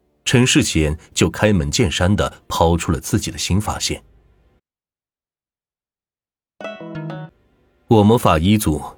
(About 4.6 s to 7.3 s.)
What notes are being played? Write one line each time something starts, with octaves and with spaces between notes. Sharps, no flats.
G#3 F#4 E5
E3 G#3 E4
D#3
F#3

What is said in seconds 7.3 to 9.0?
我们法医组